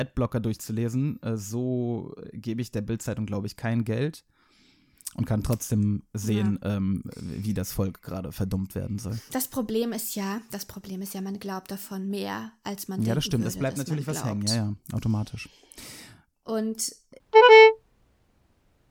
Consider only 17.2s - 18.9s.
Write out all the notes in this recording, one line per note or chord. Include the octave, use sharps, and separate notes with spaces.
A4
B4
A4